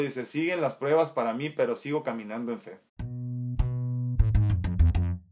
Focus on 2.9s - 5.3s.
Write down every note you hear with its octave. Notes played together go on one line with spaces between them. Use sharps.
B2
B2
A2
G#2
F2
F2
E2
F2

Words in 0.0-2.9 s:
Dice, siguen las pruebas para mí, pero sigo caminando en fe.